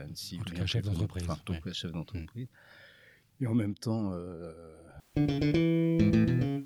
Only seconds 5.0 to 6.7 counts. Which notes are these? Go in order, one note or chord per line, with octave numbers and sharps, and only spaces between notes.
D3
C#3
D3
E3
G#2
A2
B2
C#3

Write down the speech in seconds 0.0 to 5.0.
à Annecy. En tout cas, chef d'entreprise. Enfin, en tout cas, chef d'entreprise. Et en même temps, euh,